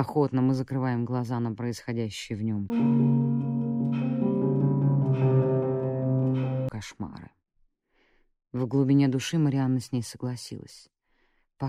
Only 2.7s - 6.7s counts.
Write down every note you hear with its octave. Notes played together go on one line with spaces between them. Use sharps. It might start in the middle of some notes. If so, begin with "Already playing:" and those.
Already playing: A#3
C#3
C#3
A#3
A#3
A#3
C#3
C4
G3
C#3
C#3
C#3
C3
C3
C3
C4
C4
C3
C4
C4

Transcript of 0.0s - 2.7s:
охотно мы закрываем глаза на происходящие в нем